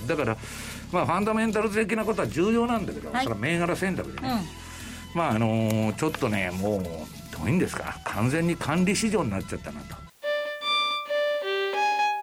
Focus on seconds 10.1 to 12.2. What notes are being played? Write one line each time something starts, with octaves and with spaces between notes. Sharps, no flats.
D5
D6
D5
G4
G#5